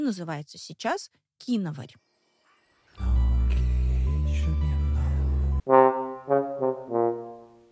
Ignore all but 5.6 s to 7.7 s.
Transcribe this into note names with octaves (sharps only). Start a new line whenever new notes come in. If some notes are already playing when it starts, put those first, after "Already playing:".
C3
C#3
C3
A#2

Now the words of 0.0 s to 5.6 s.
называется сейчас киноварь.